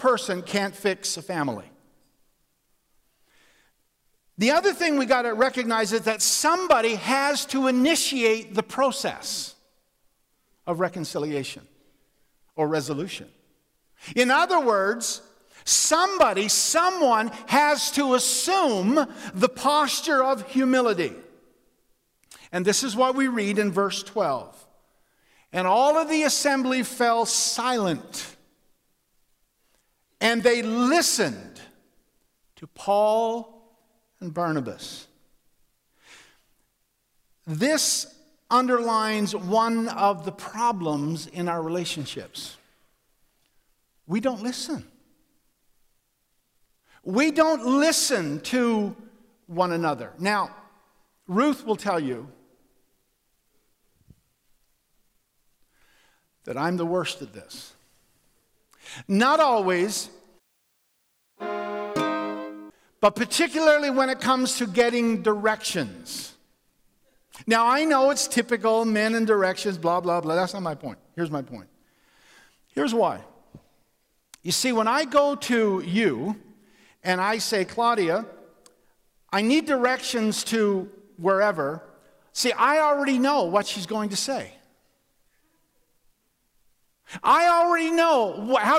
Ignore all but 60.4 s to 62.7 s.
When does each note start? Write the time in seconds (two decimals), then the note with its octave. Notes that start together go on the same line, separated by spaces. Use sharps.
61.41 G#3 F4
61.96 D#4 C5 E5 D6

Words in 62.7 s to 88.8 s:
but particularly when it comes to getting directions. Now, I know it's typical men and directions, blah, blah, blah. That's not my point. Here's my point. Here's why. You see, when I go to you and I say, Claudia, I need directions to wherever, see, I already know what she's going to say. I already know how